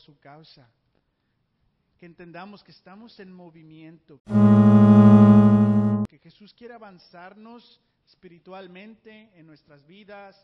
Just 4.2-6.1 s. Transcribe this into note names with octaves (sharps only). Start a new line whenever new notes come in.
A2 G#3